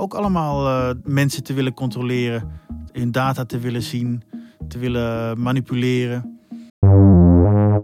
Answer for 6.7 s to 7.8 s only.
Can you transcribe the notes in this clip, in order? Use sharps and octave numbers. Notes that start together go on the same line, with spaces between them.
G2
F2
G#2